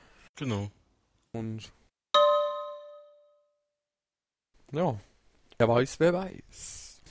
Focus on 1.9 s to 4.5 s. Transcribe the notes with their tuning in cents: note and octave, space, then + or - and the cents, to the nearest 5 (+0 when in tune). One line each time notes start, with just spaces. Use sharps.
D5 +0 C6 -5 D#6 +20